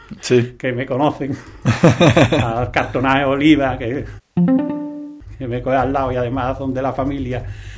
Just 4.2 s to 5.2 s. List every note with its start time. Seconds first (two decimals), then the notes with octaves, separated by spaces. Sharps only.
4.37 F3
4.48 C4
4.59 D4
4.69 D4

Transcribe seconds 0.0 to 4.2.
Sí. que me conocen, al cartonaje Oliva, que,